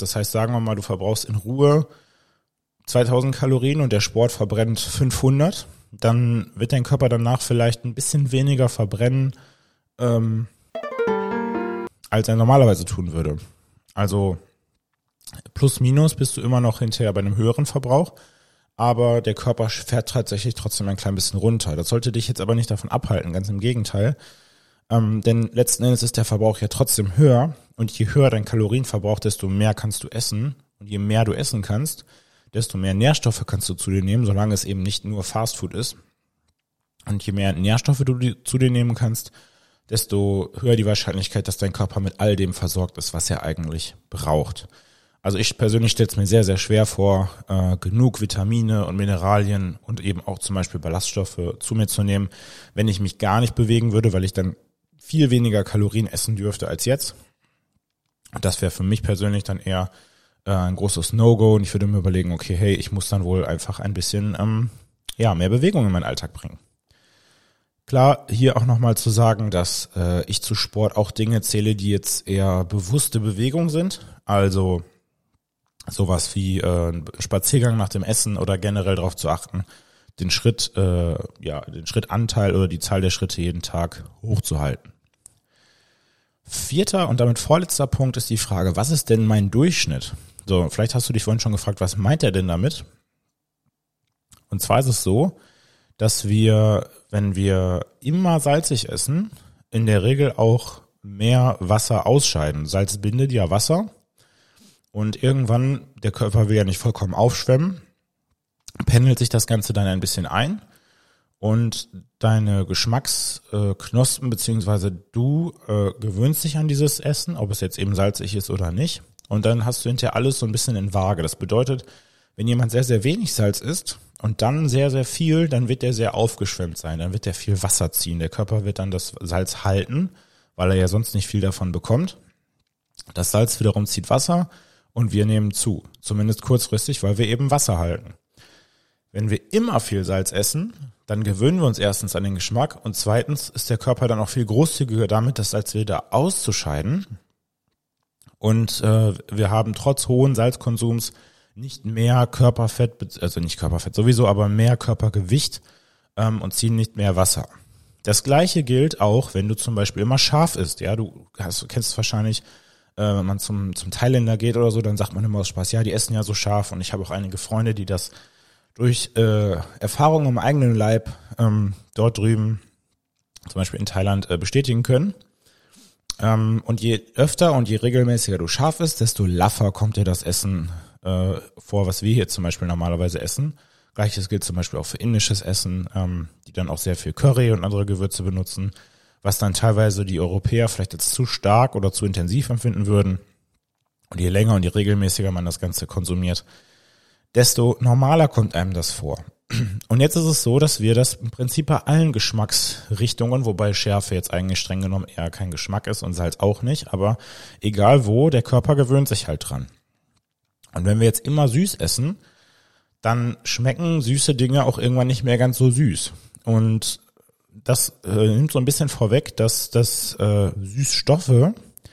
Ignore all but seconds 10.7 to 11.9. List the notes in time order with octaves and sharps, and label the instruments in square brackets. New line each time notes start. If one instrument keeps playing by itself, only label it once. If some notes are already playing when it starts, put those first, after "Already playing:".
[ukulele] E5
D5
C5
A#4
[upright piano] G3 [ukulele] A4
[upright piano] A#3
F4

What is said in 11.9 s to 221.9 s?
als er normalerweise tun würde. Also plus minus bist du immer noch hinterher bei einem höheren Verbrauch, aber der Körper fährt tatsächlich trotzdem ein klein bisschen runter. Das sollte dich jetzt aber nicht davon abhalten, ganz im Gegenteil. Ähm, denn letzten Endes ist der Verbrauch ja trotzdem höher und je höher dein Kalorienverbrauch, desto mehr kannst du essen und je mehr du essen kannst, desto mehr Nährstoffe kannst du zu dir nehmen, solange es eben nicht nur Fastfood ist. Und je mehr Nährstoffe du zu dir nehmen kannst, desto höher die Wahrscheinlichkeit, dass dein Körper mit all dem versorgt ist, was er eigentlich braucht. Also ich persönlich stelle es mir sehr, sehr schwer vor, äh, genug Vitamine und Mineralien und eben auch zum Beispiel Ballaststoffe zu mir zu nehmen, wenn ich mich gar nicht bewegen würde, weil ich dann viel weniger Kalorien essen dürfte als jetzt. Und das wäre für mich persönlich dann eher äh, ein großes No-Go und ich würde mir überlegen, okay, hey, ich muss dann wohl einfach ein bisschen ähm, ja mehr Bewegung in meinen Alltag bringen. Klar, hier auch nochmal zu sagen, dass äh, ich zu Sport auch Dinge zähle, die jetzt eher bewusste Bewegung sind. Also sowas wie äh, Spaziergang nach dem Essen oder generell darauf zu achten, den Schritt, äh, ja, den Schrittanteil oder die Zahl der Schritte jeden Tag hochzuhalten. Vierter und damit vorletzter Punkt ist die Frage, was ist denn mein Durchschnitt? So, vielleicht hast du dich vorhin schon gefragt, was meint er denn damit? Und zwar ist es so, dass wir, wenn wir immer salzig essen, in der Regel auch mehr Wasser ausscheiden. Salz bindet ja Wasser und irgendwann, der Körper will ja nicht vollkommen aufschwemmen, pendelt sich das Ganze dann ein bisschen ein und deine Geschmacksknospen beziehungsweise du äh, gewöhnst dich an dieses Essen, ob es jetzt eben salzig ist oder nicht. Und dann hast du hinterher alles so ein bisschen in Waage. Das bedeutet, wenn jemand sehr, sehr wenig Salz isst und dann sehr, sehr viel, dann wird der sehr aufgeschwemmt sein. Dann wird der viel Wasser ziehen. Der Körper wird dann das Salz halten, weil er ja sonst nicht viel davon bekommt. Das Salz wiederum zieht Wasser und wir nehmen zu. Zumindest kurzfristig, weil wir eben Wasser halten. Wenn wir immer viel Salz essen, dann gewöhnen wir uns erstens an den Geschmack und zweitens ist der Körper dann auch viel großzügiger damit, das Salz wieder auszuscheiden. Und äh, wir haben trotz hohen Salzkonsums nicht mehr Körperfett, also nicht Körperfett sowieso, aber mehr Körpergewicht ähm, und ziehen nicht mehr Wasser. Das gleiche gilt auch, wenn du zum Beispiel immer scharf isst. Ja, du, hast, kennst wahrscheinlich, äh, wenn man zum, zum Thailänder geht oder so, dann sagt man immer aus Spaß, ja, die essen ja so scharf. Und ich habe auch einige Freunde, die das durch äh, Erfahrungen im eigenen Leib ähm, dort drüben, zum Beispiel in Thailand, äh, bestätigen können. Ähm, und je öfter und je regelmäßiger du scharf isst, desto laffer kommt dir das Essen äh, vor, was wir hier zum Beispiel normalerweise essen. Gleiches gilt zum Beispiel auch für indisches Essen, ähm, die dann auch sehr viel Curry und andere Gewürze benutzen, was dann teilweise die Europäer vielleicht als zu stark oder zu intensiv empfinden würden. Und je länger und je regelmäßiger man das Ganze konsumiert, desto normaler kommt einem das vor. Und jetzt ist es so, dass wir das im Prinzip bei allen Geschmacksrichtungen, wobei Schärfe jetzt eigentlich streng genommen eher kein Geschmack ist und Salz auch nicht, aber egal wo, der Körper gewöhnt sich halt dran. Und wenn wir jetzt immer süß essen, dann schmecken süße Dinge auch irgendwann nicht mehr ganz so süß. Und das äh, nimmt so ein bisschen vorweg, dass, dass äh, Süßstoffe